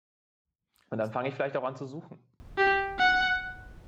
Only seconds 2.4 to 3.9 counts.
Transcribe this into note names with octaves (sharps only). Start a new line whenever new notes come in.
G4
F#5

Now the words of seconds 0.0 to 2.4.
Und dann fange ich vielleicht auch an zu suchen.